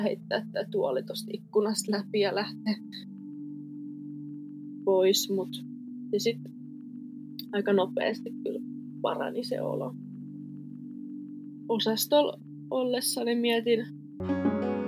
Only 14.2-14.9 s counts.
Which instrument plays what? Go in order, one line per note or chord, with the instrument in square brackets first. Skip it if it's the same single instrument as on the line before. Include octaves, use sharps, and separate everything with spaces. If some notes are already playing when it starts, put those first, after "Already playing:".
Already playing: [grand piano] F#2
[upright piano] C#4
[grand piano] G#3 [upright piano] C#4
[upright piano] B3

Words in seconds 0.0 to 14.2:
heittää tämä tuoli tosta ikkunasta läpi ja lähteä pois, mut ja sitten aika nopeasti kyllä parani se olo. Osastolla ollessani mietin